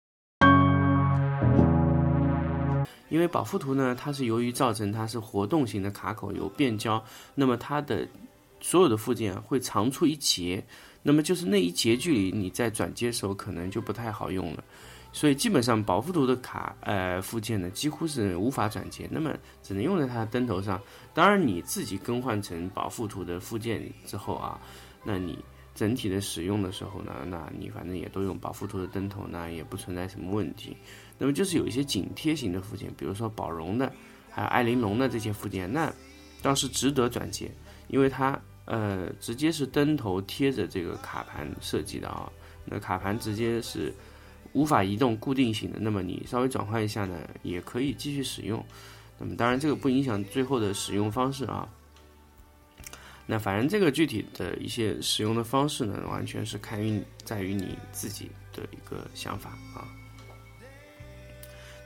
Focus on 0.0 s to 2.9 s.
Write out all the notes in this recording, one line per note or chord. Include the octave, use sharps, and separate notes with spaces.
F#2 C#3 C#6 G6
E1
E2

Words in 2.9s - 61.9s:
因为保护图呢，它是由于造成它是活动型的卡口有变焦，那么它的所有的附件会长出一截。那么就是那一截距离，你在转接时候可能就不太好用了，所以基本上保护图的卡呃附件呢几乎是无法转接，那么只能用在它的灯头上。当然你自己更换成保护图的附件之后啊，那你整体的使用的时候呢，那你反正也都用保护图的灯头，那也不存在什么问题。那么就是有一些紧贴型的附件，比如说宝荣的，还有爱玲珑的这些附件，那倒是值得转接，因为它。呃，直接是灯头贴着这个卡盘设计的啊，那卡盘直接是无法移动固定型的，那么你稍微转换一下呢，也可以继续使用。那么当然这个不影响最后的使用方式啊。那反正这个具体的一些使用的方式呢，完全是看于在于你自己的一个想法啊。